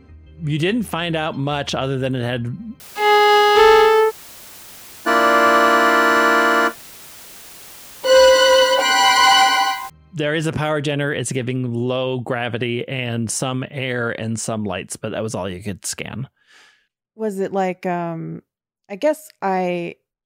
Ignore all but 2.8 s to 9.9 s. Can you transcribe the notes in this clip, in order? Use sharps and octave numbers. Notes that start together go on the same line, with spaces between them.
G#4
A4
A#3 D4 E4 F4 D5 F#6
C5 B5 F#6
G5 B5 C6 F#6